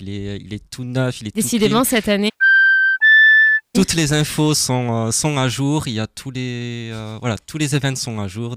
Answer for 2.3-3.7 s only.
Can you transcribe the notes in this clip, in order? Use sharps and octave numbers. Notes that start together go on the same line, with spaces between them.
G6
A6